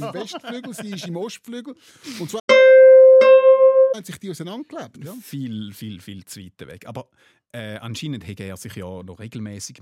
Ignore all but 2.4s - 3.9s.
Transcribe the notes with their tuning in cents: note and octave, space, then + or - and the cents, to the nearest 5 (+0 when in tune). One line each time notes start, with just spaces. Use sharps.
C5 +0
C5 +20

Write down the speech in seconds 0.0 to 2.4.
Westflügel, sie ist im Ostflügel. Und so